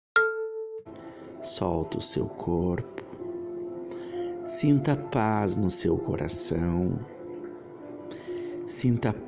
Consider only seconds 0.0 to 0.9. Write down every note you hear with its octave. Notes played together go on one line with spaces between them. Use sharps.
A4 F6